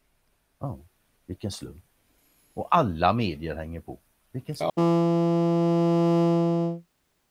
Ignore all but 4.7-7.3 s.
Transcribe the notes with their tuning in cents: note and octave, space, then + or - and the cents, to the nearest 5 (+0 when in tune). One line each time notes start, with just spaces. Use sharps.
E3 +45